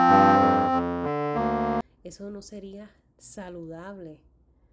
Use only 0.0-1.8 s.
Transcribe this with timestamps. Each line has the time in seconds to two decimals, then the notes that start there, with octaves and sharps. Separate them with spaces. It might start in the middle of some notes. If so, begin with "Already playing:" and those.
Already playing: F3 C4
0.09 G2
0.40 F2
0.72 F2
1.04 D3
1.35 D2 A#3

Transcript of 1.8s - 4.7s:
eso no sería saludable.